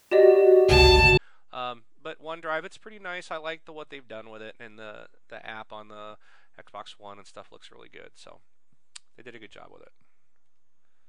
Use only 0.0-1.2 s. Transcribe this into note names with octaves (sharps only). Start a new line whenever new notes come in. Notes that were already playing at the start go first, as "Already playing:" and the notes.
F#4 G4 D5 D#5
G1 C#2 A5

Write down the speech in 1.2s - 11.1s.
Um, but OneDrive, it's pretty nice. I like the what they've done with it, and the the app on the Xbox One and stuff looks really good. So they did a good job with it.